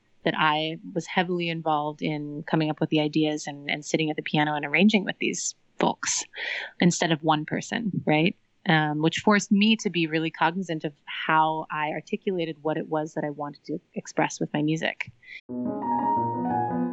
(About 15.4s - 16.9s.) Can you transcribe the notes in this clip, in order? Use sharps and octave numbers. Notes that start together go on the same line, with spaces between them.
B2
G#3 C#4
B2 A#5
G#5
G#3 C#4 A#5
A#2
F3 B3
F#5
A#2 G#5
F3 B3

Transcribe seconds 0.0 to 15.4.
that I was heavily involved in coming up with the ideas and, and sitting at the piano and arranging with these folks instead of one person, right? Um, which forced me to be really cognizant of how I articulated what it was that I wanted to express with my music